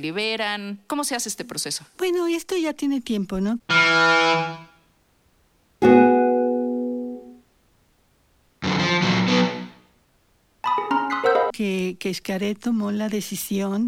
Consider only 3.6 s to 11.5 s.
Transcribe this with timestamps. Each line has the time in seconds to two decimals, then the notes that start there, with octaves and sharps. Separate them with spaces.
3.70 E3 F6
5.82 B3 F#4 G#4
8.64 F#2 D3
8.79 F3
9.02 A#2 F#3
9.28 F#3 B3
10.64 A5 B5 D#6
10.78 G#4
10.91 C#4 A#5 C6 F6
11.10 C6 D#6 E6 F#6 B6 C7
11.24 A#4 C5 F#5 E6 G6
11.35 G#4 D#5 F5 B5